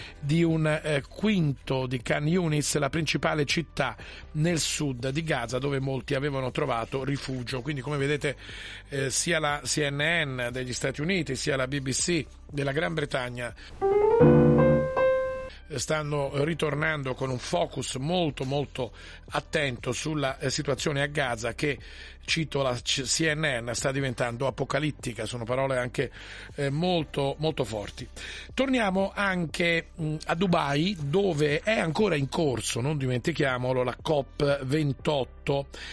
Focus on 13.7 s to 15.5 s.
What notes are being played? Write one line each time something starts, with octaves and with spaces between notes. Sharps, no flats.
G4
G#4
A4
A#4
D#2 D3 F3 B4
C5
C5